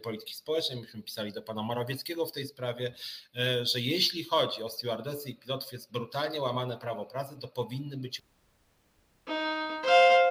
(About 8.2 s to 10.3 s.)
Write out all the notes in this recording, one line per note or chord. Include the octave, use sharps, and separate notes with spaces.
D#4
C5 F5